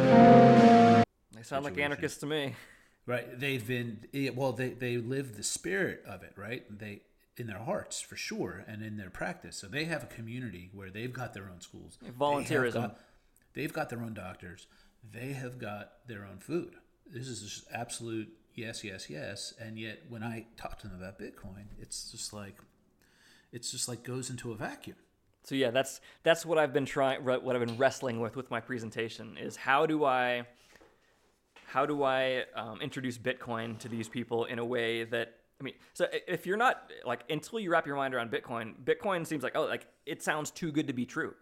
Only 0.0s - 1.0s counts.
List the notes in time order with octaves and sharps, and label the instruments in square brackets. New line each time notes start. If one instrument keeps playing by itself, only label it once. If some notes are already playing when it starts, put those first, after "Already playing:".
Already playing: [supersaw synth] C3 F3 G#3 [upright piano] C4
[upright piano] A#3
B3
[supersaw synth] A2 F3 A3 C#4 [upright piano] A#3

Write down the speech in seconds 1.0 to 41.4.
They sound situation. like anarchists to me. Right? They've been well. They they live the spirit of it, right? They in their hearts for sure, and in their practice. So they have a community where they've got their own schools, volunteerism. They got, they've got their own doctors. They have got their own food. This is just absolute yes, yes, yes. And yet, when I talk to them about Bitcoin, it's just like it's just like goes into a vacuum. So yeah, that's that's what I've been trying, what I've been wrestling with with my presentation is how do I how do I um, introduce Bitcoin to these people in a way that I mean, so if you're not like until you wrap your mind around Bitcoin, Bitcoin seems like oh, like it sounds too good to be true.